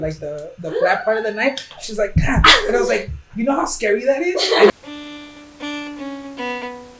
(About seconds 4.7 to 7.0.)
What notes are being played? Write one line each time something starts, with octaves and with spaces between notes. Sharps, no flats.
D4
D4
C#4
B3